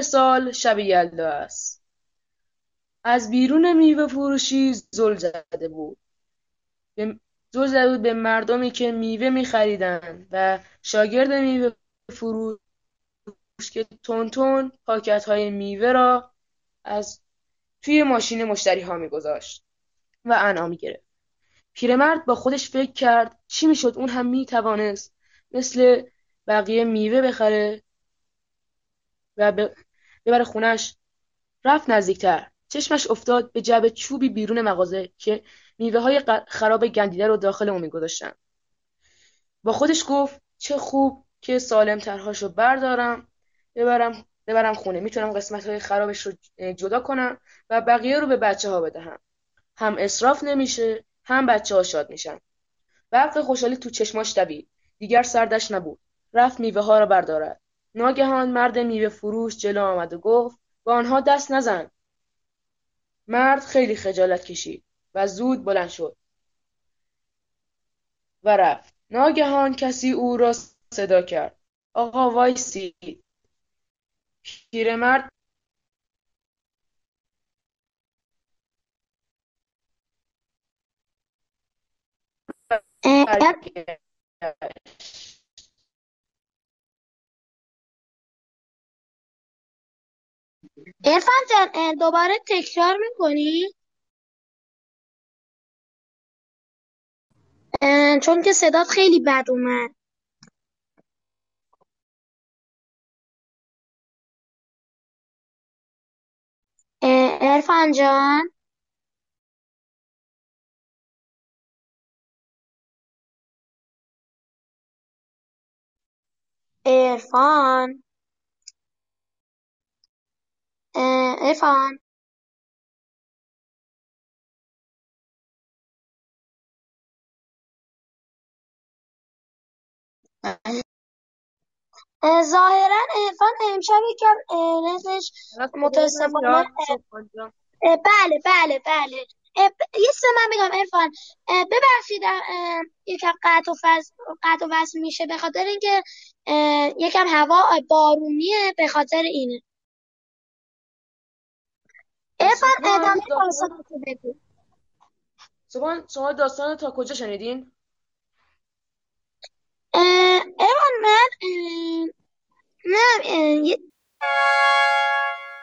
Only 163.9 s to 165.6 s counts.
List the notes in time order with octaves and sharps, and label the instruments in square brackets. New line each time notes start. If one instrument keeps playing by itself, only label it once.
[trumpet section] C#5 F5 G#5 C#6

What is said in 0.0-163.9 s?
سال شب یلدا است. از بیرون میوه فروشی زل زده بود. زل زده بود به مردمی که میوه میخریدند و شاگرد میوه فروش که تون تون پاکت های میوه را از توی ماشین مشتری ها میگذاشت و انعام می‌گرفت. پیرمرد با خودش فکر کرد چی می‌شد؟ اون هم می‌توانست مثل بقیه میوه بخره و ببره خونش رفت نزدیکتر. چشمش افتاد به جعبه چوبی بیرون مغازه که میوه های خراب گندیده رو داخل اون میگذاشتن. با خودش گفت چه خوب که سالم ترهاشو بردارم ببرم ببرم خونه. می‌تونم قسمت های خرابش رو جدا کنم و بقیه رو به بچه ها بدهم. هم اصراف نمیشه هم بچه ها شاد میشن. برق خوشحالی تو چشماش دوید. دیگر سردش نبود. رفت میوه ها را بردارد. ناگهان مرد میوه فروش جلو آمد و گفت با آنها دست نزن. مرد خیلی خجالت کشید و زود بلند شد و رفت. ناگهان کسی او را صدا کرد. آقا وایسی. پیرمرد ارفان جان دوباره تکرار می‌کنی؟ چون که صدات خیلی بد اومد. ارفان جان. ارفان. ارفان. ظاهرا ارفان امشب یکم نتش متاسفانه بله بله بله. یه سه من بگم ارفان. ببخشید یکم قطع و فصل قطع و وصل میشه به خاطر اینکه یکم هوا بارونیه به خاطر اینه. ارفان ادامه داستان بگو. شما داستان تا کجا شنیدین؟ ارفان من نه